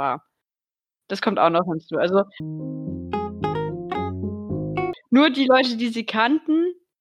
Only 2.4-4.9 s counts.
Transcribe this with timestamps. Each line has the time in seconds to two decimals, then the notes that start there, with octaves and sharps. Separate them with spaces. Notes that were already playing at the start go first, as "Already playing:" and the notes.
Already playing: D#3
2.59 C4
2.87 F2
3.13 G#3 G#4
3.41 G#1 G#4
3.55 A#4
3.68 F3
3.92 F#4
3.95 F#2 G#4
4.23 G#3
4.50 G#1
4.77 F4 F#4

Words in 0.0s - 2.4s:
war. Das kommt auch noch hinzu. Also